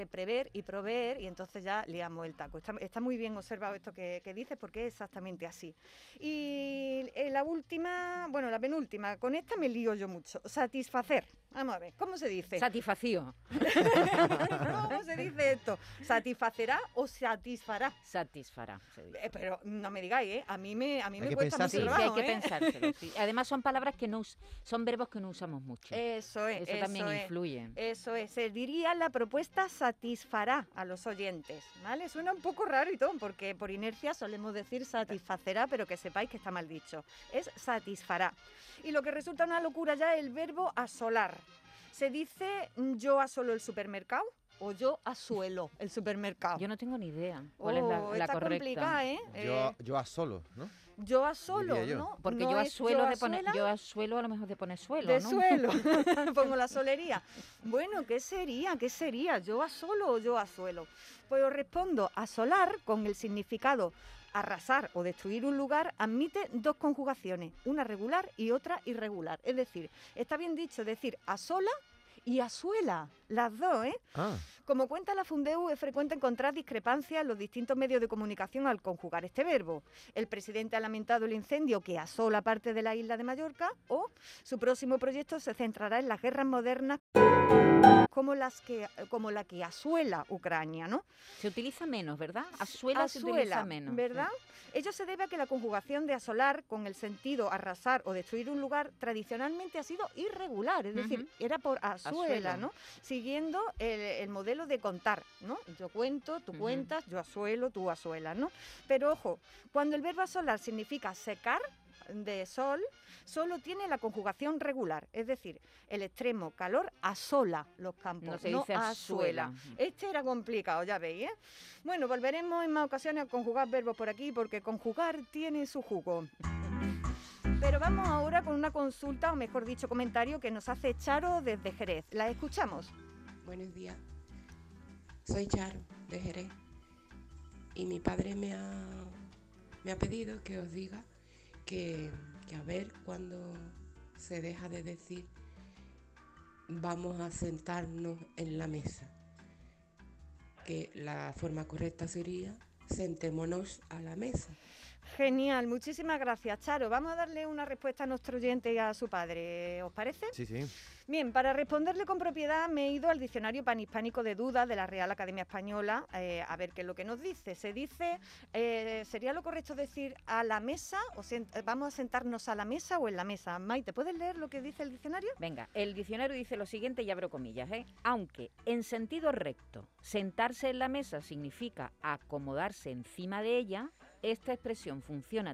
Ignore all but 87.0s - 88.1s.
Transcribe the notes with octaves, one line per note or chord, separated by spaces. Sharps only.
F#2 D3 F#3 B4
E2 D3 G3 B3
A2 F#3 B3 G5